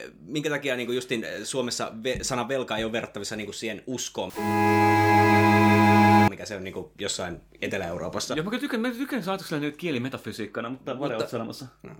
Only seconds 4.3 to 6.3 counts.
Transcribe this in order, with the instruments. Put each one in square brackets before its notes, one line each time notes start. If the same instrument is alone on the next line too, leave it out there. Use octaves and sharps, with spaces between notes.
[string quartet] G#2 G#3 E4 G#4